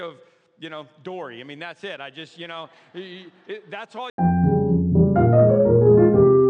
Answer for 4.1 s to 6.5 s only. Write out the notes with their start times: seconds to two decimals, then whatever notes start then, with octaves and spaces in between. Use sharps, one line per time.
4.18 F2 G5
4.43 C#3 G3
4.67 F2
4.92 C#3 G3
5.16 A#2 F5
5.33 D#5
5.40 G#3
5.49 C#5
5.65 A#2 A#4
5.81 G#4
5.89 G#3
5.97 F4
6.14 C3 G4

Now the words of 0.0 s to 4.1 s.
of, you know, Dory. I mean, that's it. I just, you know, that's all